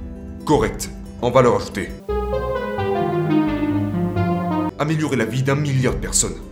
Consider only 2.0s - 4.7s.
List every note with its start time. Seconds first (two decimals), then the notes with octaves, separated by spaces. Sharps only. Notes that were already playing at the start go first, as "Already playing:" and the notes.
Already playing: G3
2.09 B1 G#4
2.33 B2 C5
2.55 G#3 B4
2.78 G2 G4
2.95 F4
3.01 D#3
3.12 F4
3.25 G#3 D#4
3.47 G#1 D4
3.70 G#2
3.93 F3
4.16 G2 F4
4.40 F3
4.51 D#4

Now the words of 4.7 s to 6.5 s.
Améliorer la vie d'un milliard de personnes.